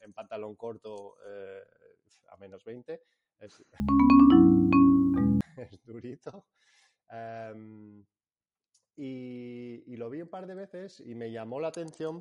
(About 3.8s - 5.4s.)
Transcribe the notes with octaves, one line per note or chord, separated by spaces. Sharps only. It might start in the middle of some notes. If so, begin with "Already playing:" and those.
Already playing: D2 C#3 G#3
C#4
B3
C#4
D4
G#2 F#3 E4
C#4
E2 B2 G#3